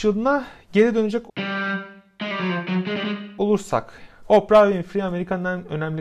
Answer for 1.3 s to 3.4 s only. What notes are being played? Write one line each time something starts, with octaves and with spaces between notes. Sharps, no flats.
G3
G#3
G3
F#3
F3
F#3
G#3
G3
G#3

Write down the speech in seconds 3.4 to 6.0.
olursak Oprah Winfrey Amerika'nın en önemli